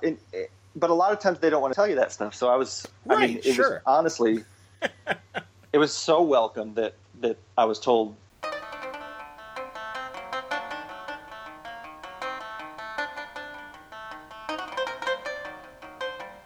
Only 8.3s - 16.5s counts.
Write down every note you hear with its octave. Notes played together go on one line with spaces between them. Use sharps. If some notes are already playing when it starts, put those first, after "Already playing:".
D#3 D#5
D5
A3
D4
D#3 C4
D4
A3
D3
A3
D3 C4
A3
C3 C4
F#3 A#3
C3 C4
F#3 A#3 D4
D#3 D4
F#3 A3
D#3 D4
F#3 A3
D#3
F#3 A#3
D#3
F#3 A#3
D#3 C4
A3
D#3
A3
C3 D4
G3 A#3 D4
C3 D4
G3 A#3
D#3
A3
D#3
A3
C3 D#4
F#4
G3 A#3
C5
C3 A#4
A#4
G3 A#3 C5
C3 D5
D#3 F#3 A#3
C3
D#3 F#3 A#3
D3 C5
G3 A#3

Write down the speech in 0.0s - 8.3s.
And, but a lot of times they don't want to tell you that stuff. So I was, right, I mean, it sure. was honestly, it was so welcome that that I was told